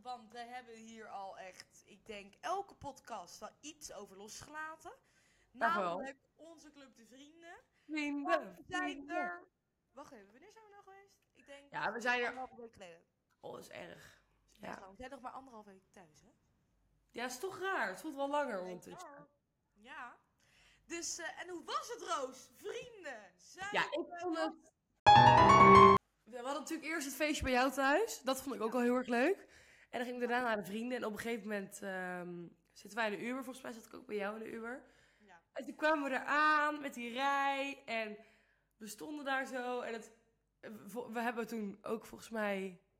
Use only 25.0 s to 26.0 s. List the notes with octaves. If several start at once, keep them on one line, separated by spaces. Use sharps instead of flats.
G#5
B2 A5
A#5
C2 B5
C#6
G3 C#6
C6